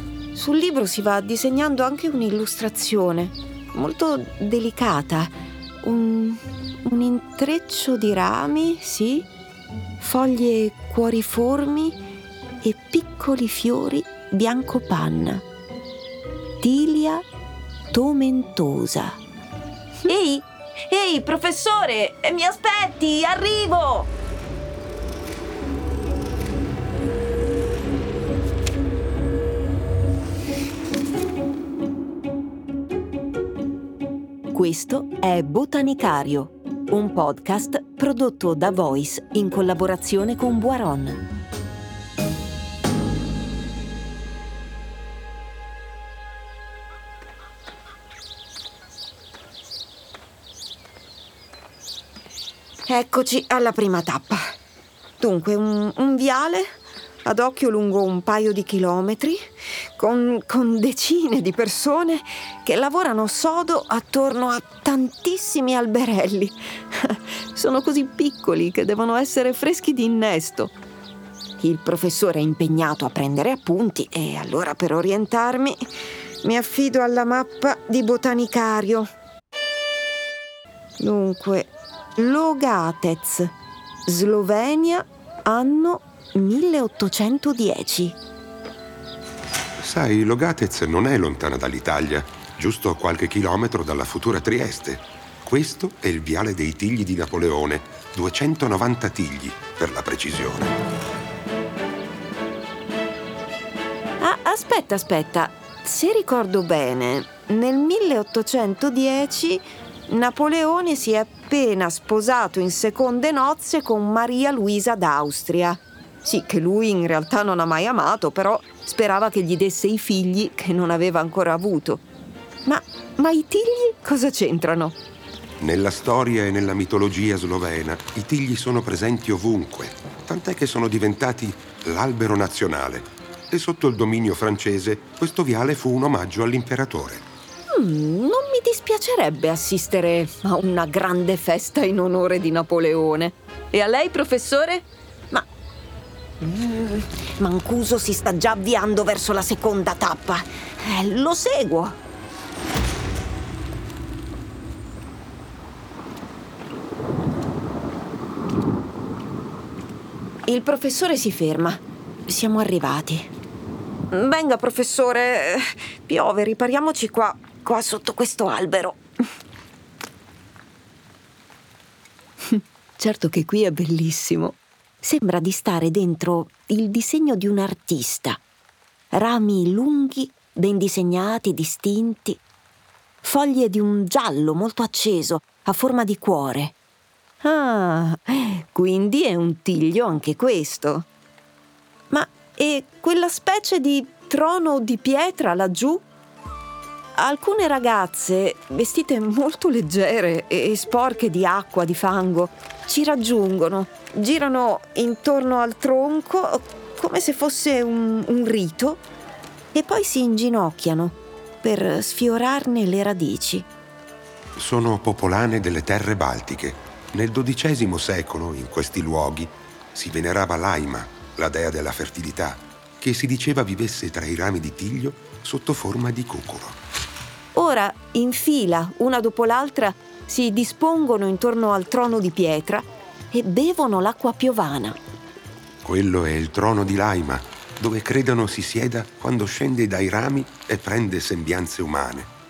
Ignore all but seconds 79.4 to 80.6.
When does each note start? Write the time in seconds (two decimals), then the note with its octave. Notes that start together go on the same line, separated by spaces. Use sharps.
79.53 D5